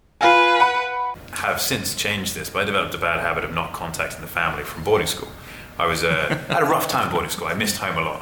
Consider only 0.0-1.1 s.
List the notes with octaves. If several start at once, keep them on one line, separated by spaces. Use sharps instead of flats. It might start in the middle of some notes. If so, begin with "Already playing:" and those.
F4 B4 F5 G#5
F#5 B5